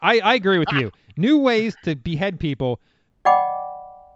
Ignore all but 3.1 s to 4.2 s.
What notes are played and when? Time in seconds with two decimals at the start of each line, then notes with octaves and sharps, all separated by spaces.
3.25 D5 D#5 F#5 G5 B5 D6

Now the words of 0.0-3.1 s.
I, I agree with you. New ways to behead people